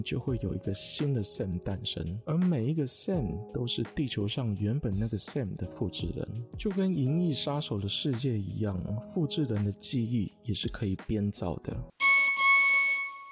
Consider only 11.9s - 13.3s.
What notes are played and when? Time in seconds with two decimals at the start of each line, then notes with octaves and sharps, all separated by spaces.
12.01 C#6
12.39 C#6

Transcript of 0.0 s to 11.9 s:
就会有一个新的 Sam 诞生，而每一个 Sam 都是地球上原原本那个 Sam 的复制人，就跟《银翼杀手》的世界一样，复制人的记忆也是可以编造的。